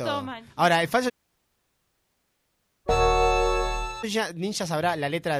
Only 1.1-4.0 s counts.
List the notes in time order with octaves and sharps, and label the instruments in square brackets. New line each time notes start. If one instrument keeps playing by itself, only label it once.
[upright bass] D#1 [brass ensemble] F#4 C#5 [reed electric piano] A#4 D#5 F#5 [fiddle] A5 E6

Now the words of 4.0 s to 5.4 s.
ninja, ninja sabrá la letra